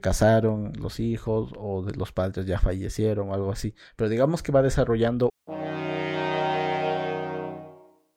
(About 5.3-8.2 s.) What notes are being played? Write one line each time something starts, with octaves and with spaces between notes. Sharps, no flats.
F#2 D#3